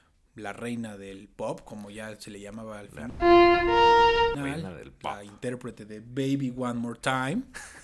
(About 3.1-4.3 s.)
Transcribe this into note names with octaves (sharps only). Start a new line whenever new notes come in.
F4
A#4